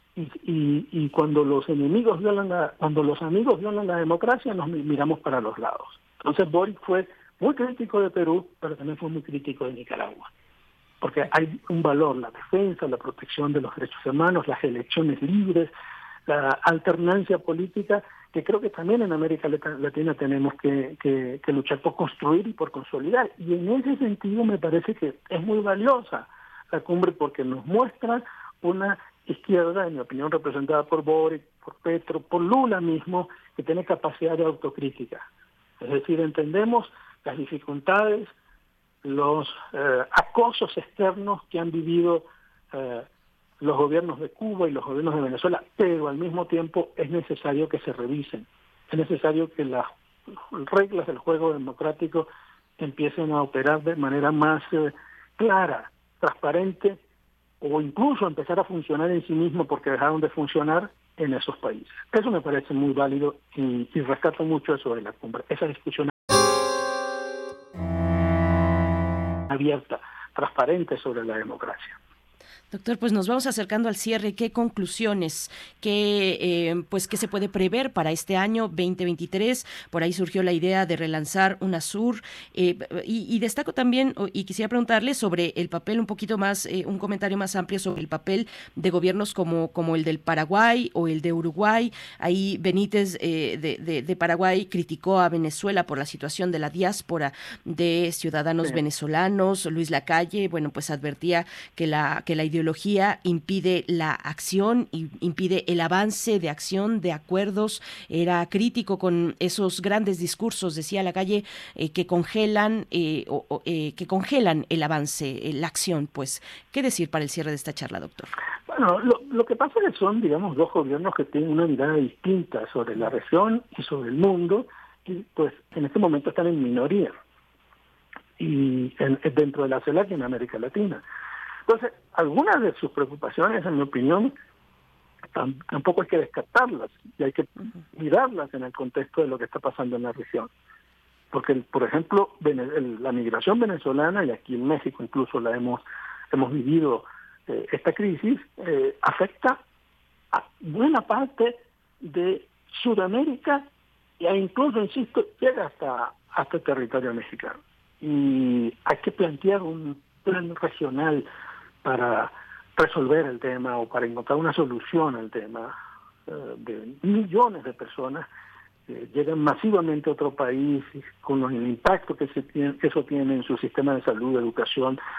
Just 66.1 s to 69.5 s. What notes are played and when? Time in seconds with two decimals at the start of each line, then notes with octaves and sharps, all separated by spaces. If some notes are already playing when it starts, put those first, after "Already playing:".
66.29 C4 C#4 G4 G#4 C5
67.78 F2 E3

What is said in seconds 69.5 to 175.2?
abierta, transparente sobre la democracia. Doctor, pues nos vamos acercando al cierre. ¿Qué conclusiones, qué, eh, pues, qué se puede prever para este año 2023? Por ahí surgió la idea de relanzar UNASUR. Eh, y, destaco también, y quisiera preguntarle sobre el papel un poquito más, eh, un comentario más amplio sobre el papel de gobiernos como, como el del Paraguay o el de Uruguay. Ahí Benítez de, Paraguay criticó a Venezuela por la situación de la diáspora de ciudadanos venezolanos. Luis Lacalle, bueno, pues advertía que la, que la ideología impide la acción, impide el avance de acción, de acuerdos. Era crítico con esos grandes discursos, decía la calle, eh, que congelan, eh, eh, que congelan el avance, la acción. Pues, ¿qué decir para el cierre de esta charla, doctor? Bueno, lo, que pasa es que son, digamos, dos gobiernos que tienen una mirada distinta sobre la región y sobre el mundo, y pues en este momento están en minoría y dentro de la CELAC y en América Latina. Entonces, algunas de sus preocupaciones, en mi opinión, tampoco hay que descartarlas y hay que mirarlas en el contexto de lo que está pasando en la región. Porque, por ejemplo, la migración venezolana, y aquí en México incluso la hemos, hemos vivido eh, esta crisis, eh, afecta a buena parte de Sudamérica e incluso, insisto, llega hasta, hasta el territorio mexicano. Y hay que plantear un plan regional para resolver el tema o para encontrar una solución al tema eh, de millones de personas que llegan masivamente a otro país con el impacto que eso tiene en su sistema de salud, de educación